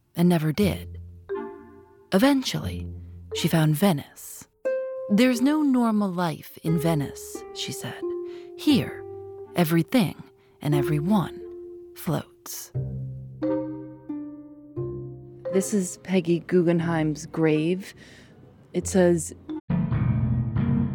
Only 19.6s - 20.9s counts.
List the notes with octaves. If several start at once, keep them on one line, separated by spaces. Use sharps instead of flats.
G1 F3 A3
E1 A1 A2 D3
F#1 C2 F2 A#3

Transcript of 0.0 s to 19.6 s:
and never did. Eventually, she found Venice. There's no normal life in Venice, she said. Here, everything and everyone floats. This is Peggy Guggenheim's grave. It says,